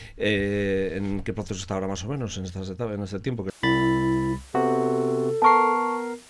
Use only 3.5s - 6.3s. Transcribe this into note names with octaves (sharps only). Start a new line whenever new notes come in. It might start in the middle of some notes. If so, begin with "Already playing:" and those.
C2 E4 B5 A6
C3 B3 F#4 A4
B3 A#4 A5 C#6 C7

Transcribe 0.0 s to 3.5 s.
Eh, ¿En qué proceso está ahora más o menos en, estas en este tiempo que